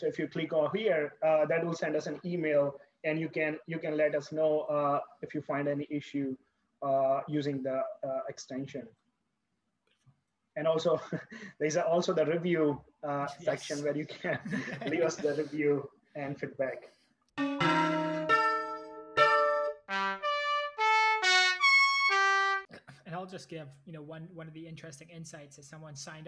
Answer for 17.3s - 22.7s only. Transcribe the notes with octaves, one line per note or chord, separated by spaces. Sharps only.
C#4
E3 D#4
A4
A4 D5
G3
D5
A4
F#4
C#6
G4